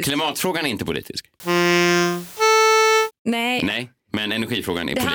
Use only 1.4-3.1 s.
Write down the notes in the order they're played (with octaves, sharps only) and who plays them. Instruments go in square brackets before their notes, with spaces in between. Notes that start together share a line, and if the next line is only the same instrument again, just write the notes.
[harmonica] F3
A4